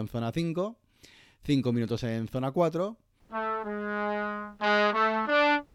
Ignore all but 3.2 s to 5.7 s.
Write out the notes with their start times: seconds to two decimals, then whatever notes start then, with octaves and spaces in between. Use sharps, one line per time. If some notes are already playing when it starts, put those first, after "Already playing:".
3.33 A3
3.64 G#3
4.62 G#3
4.94 A3
5.27 D4